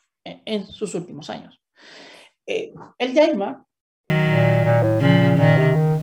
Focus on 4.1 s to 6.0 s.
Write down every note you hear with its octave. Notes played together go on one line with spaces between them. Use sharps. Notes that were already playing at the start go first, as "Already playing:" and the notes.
Already playing: D#3 F#3
A#2
A#2
A2
A#2 C#3 F3
A#2 D#3
C3
D#3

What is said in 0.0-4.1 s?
en, en, sus últimos años. Eh, el Yaima